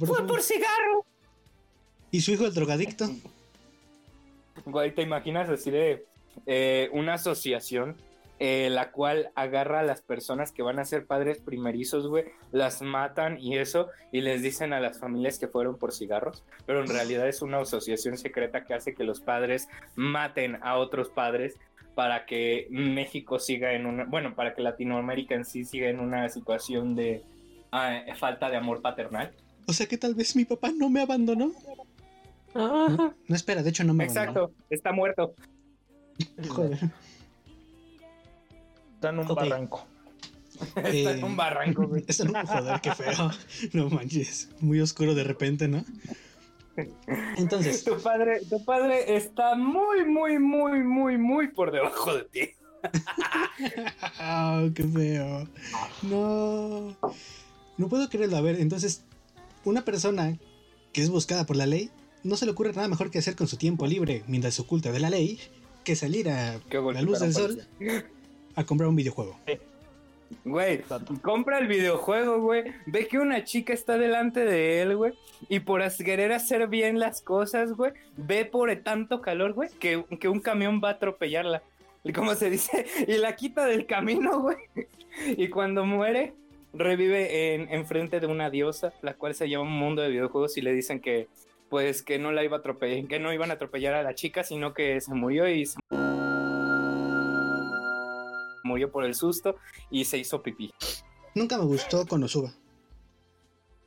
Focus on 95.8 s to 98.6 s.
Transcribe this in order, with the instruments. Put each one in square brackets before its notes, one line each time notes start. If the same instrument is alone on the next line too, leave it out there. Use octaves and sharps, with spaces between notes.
[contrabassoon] C#2 [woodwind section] B2 F6